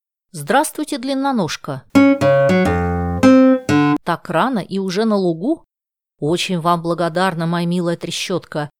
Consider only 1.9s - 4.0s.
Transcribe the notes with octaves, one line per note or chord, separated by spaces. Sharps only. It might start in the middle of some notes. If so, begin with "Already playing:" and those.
C#4
C#3
F#3
F2
C4
D3